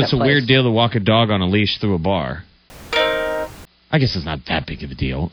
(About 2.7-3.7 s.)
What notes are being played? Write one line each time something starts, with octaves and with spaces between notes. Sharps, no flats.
C4 D#4 A#4